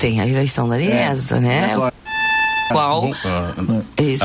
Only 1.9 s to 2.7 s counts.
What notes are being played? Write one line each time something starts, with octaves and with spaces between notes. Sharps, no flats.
A5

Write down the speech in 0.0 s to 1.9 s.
Tem a eleição da Liesa, né? E agora?